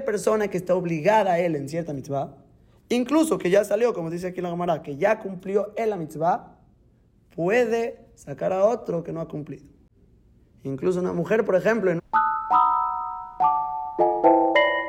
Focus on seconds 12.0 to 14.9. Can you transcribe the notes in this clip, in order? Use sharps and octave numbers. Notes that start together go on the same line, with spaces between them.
A5 D#6 E6 F#6
F#5 A#5 B5 D#6 E6
F#5 A5 D6
F4 A4 D#5 F#5 G#5
E4 B4 C5 E5 G5 A5
C#5 D5 B5 A#6 C7 F#7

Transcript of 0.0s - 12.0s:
persona que está obligada a él en cierta mitzvah, incluso que ya salió, como dice aquí la Gemara, que ya cumplió él la mitzvah, puede sacar a otro que no ha cumplido. Incluso una mujer, por ejemplo, en